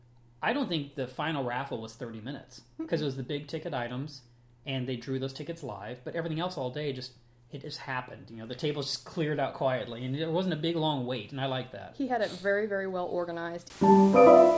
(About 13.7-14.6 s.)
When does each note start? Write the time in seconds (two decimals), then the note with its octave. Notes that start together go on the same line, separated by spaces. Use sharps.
13.81 G3 A5
14.13 C4 B4 D5 F5 D#6 D7
14.26 F4 D5 E5 B5